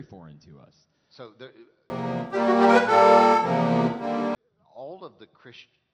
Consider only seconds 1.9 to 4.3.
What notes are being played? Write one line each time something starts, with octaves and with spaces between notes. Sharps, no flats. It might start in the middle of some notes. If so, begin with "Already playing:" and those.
Already playing: E2 C3 F3 A#3
A#2 G3 A#3 G4
F#4
G4
A#4
B4
A#2 G3 A#3 A4
E2 C3 F3 A#3
D#2 D3 G3 A#3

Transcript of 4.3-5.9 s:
all of the Christ,